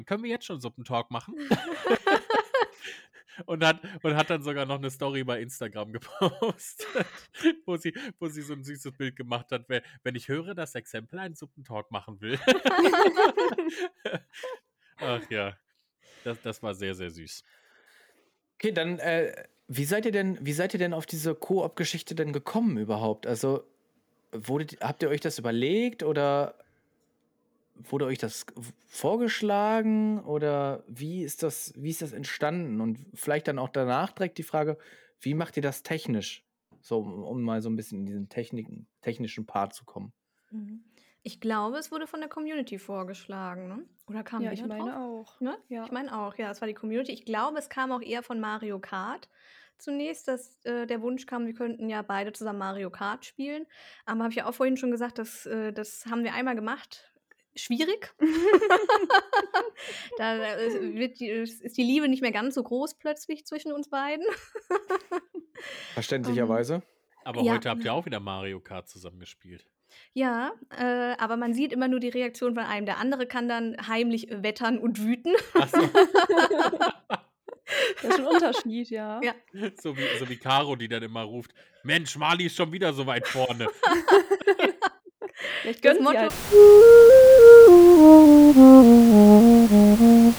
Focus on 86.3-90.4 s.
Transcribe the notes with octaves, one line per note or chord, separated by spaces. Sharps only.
G#4
A#4
C5
A#4
F4
D#4
D4
C4
A#3
G#3
A#3
G#3
A#3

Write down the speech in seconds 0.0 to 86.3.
können wir jetzt schon Suppentalk machen? und, hat, und hat dann sogar noch eine Story bei Instagram gepostet, wo sie, wo sie so ein süßes Bild gemacht hat, wer- wenn ich höre, dass Exempel einen Suppentalk machen will. Ach ja, das, das war sehr, sehr süß. Okay, dann, äh, wie seid ihr denn, wie seid ihr denn auf diese Koop-Geschichte denn gekommen überhaupt? Also, wurdet, habt ihr euch das überlegt oder wurde euch das vorgeschlagen oder wie ist das, wie ist das entstanden? Und vielleicht dann auch danach direkt die Frage, wie macht ihr das technisch? So, um, mal so ein bisschen in diesen Techniken, technischen Part zu kommen. Mhm. Ich glaube, es wurde von der Community vorgeschlagen, ne? Oder kam Ja, ich da meine drauf? auch. Ne? Ja. Ich meine auch, ja, es war die Community. Ich glaube, es kam auch eher von Mario Kart. Zunächst, dass äh, der Wunsch kam, wir könnten ja beide zusammen Mario Kart spielen. Aber habe ich ja auch vorhin schon gesagt, dass, äh, das haben wir einmal gemacht. Schwierig. da ist, wird die, ist die Liebe nicht mehr ganz so groß plötzlich zwischen uns beiden. Verständlicherweise. Aber Ja. heute habt ihr auch wieder Mario Kart zusammengespielt. Ja, äh, aber man sieht immer nur die Reaktion von einem. Der andere kann dann heimlich wettern und wüten. Achso, Das ist schon ein Unterschied, ja. Ja. so wie, so wie Caro, die dann immer ruft: Mensch, Mali ist schon wieder so weit vorne. Vielleicht Das halt Motto-